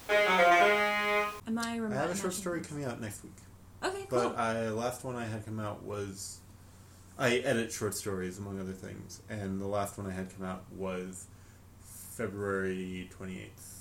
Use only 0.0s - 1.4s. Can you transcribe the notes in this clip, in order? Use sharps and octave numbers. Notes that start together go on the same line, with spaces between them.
G#3
F#3
F3
F3
G#3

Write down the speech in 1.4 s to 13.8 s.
Am I remembering? I have a short story coming out next week. Okay, cool. But I last one I had come out was I edit short stories among other things, and the last one I had come out was February twenty eighth.